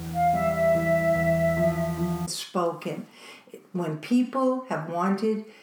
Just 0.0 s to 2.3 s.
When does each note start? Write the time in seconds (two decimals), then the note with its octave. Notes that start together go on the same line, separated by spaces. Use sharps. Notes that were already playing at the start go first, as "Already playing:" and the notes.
Already playing: E2
0.13 F5
0.33 G3 E5
0.54 E5
0.75 E3
1.15 E2
1.57 F3
1.98 F3